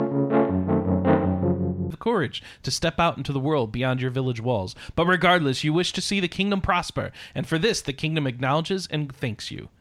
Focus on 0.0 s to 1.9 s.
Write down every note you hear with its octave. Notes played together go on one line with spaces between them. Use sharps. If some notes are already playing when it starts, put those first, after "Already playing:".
Already playing: C#3 A3 C#4 F4
C#3
A3 C#4 F4
F#2
D#3 A3 C4
F#2
D#3 A3 C4
F#2
C#3 F3